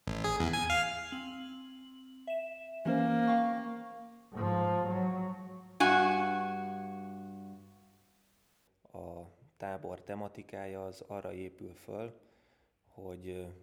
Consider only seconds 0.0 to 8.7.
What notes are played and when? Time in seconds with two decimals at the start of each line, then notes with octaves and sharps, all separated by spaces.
0.07 A1
0.24 G#4
0.39 E2
0.53 G#5
0.70 F5
1.12 C4 F#7
2.27 E5 E7
2.85 E3 A#3 C#4 C5
3.28 F5 G5 C#6
4.33 G#2 F3
4.87 F#3
5.80 G2 F#4 G#5